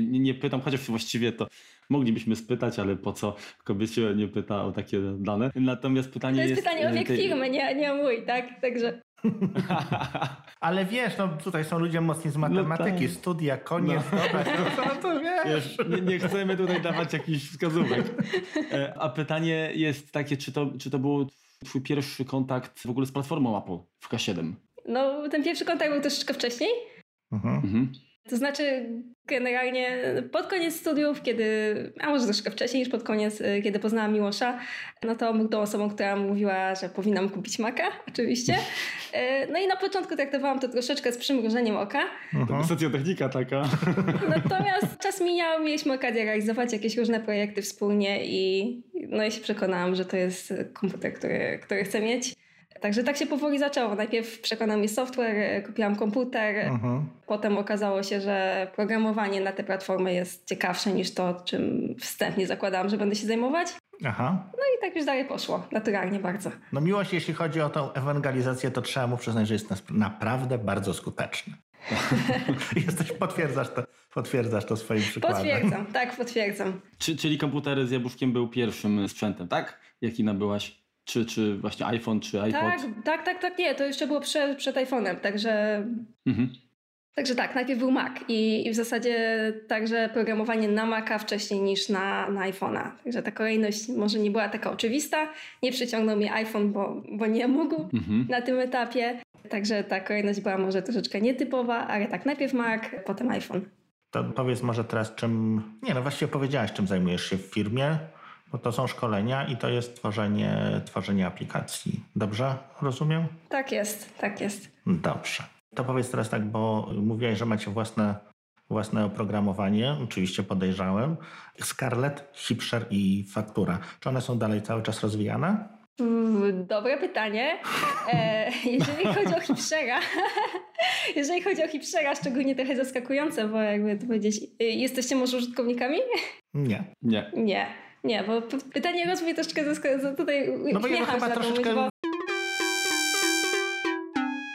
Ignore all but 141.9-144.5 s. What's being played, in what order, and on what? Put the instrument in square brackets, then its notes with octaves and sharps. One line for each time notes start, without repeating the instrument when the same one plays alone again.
[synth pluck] E4
F4
F#4
[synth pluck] F4 G4 [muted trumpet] G5
[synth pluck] E4 F#4
F#4
D#4 F4
G4
E4 F#4
F#4
F4 G4
E4 F#4
[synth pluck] C4 D4 [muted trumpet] G#5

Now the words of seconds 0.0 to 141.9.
nie, nie pytam, chociaż właściwie to moglibyśmy spytać, ale po co kobiecie nie pyta o takie dane. Natomiast pytanie jest... To jest pytanie o wiek tej... firmy, nie, nie mój, tak? Także... Ale wiesz, no tutaj są ludzie mocni z matematyki, no tak. studia, koniec, no. dobra, no, no to wiesz. wiesz nie, nie, chcemy tutaj dawać jakichś wskazówek. E, a pytanie jest takie, czy to, czy to był twój pierwszy kontakt w ogóle z platformą Apple w K7? No, ten pierwszy kontakt był troszeczkę wcześniej. Mhm. mhm. To znaczy, generalnie pod koniec studiów, kiedy, a może troszkę wcześniej niż pod koniec, y, kiedy poznałam Miłosza, no to był tą osobą, która mówiła, że powinnam kupić Maka, oczywiście. Y, no i na początku traktowałam to troszeczkę z przymrużeniem oka. Mhm. Socjotechnika taka. Natomiast czas mijał, mieliśmy okazję realizować jakieś różne projekty wspólnie i no i się przekonałam, że to jest komputer, który, który chcę mieć. Także tak się powoli zaczęło. Najpierw przekonał mi software, kupiłam komputer, uh-huh. potem okazało się, że programowanie na te platformy jest ciekawsze niż to, czym wstępnie zakładałam, że będę się zajmować. Aha. No i tak już dalej poszło, naturalnie bardzo. No miłość, jeśli chodzi o tą ewangelizację, to trzeba mu przyznać, że jest naprawdę bardzo skuteczny. Jesteś, potwierdzasz to, potwierdzasz to swoim przykładem. Potwierdzam, tak, potwierdzam. Czy, czyli komputery z jabłuszkiem był pierwszym sprzętem, tak? Jaki nabyłaś? Czy, czy właśnie iPhone, czy iPod? Tak, tak, tak, tak, nie, to jeszcze było przed, przed iPhone'em, także... Mhm. Także tak, najpierw był Mac i, i, w zasadzie także programowanie na Maca wcześniej niż na, na iPhone'a. Także ta kolejność może nie była taka oczywista. Nie przyciągnął mnie iPhone, bo, bo nie mógł mhm. na tym etapie. Także ta kolejność była może troszeczkę nietypowa, ale tak, najpierw Mac, potem iPhone. To powiedz może teraz czym, nie no właściwie powiedziałaś czym zajmujesz się w firmie. Bo to są szkolenia i to jest tworzenie, tworzenie aplikacji. Dobrze rozumiem? Tak jest, tak jest. Dobrze. To powiedz teraz tak, bo mówiłaś, że macie własne, własne oprogramowanie, oczywiście podejrzałem. Scarlett, Hipsher i Faktura. Czy one są dalej cały czas rozwijane? Dobre pytanie. E, jeżeli chodzi o Hipshera, jeżeli chodzi o Hipshera, szczególnie trochę zaskakujące, bo jakby to powiedzieć, y, jesteście może użytkownikami? Nie. Nie. Nie. Nie, bo pytanie rozwój troszeczkę tutaj No bo ja chyba troszeczkę